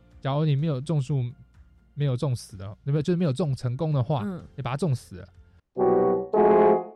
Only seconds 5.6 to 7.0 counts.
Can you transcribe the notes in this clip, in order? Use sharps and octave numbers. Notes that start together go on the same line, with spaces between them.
C2 B2 F#3 F#4 G4
F3 G#3 A3 C4 D#4 F#4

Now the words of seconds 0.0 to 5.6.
假如你没有种树，没有种死的，对不对？就是没有种成功的话，嗯，你把它种死了，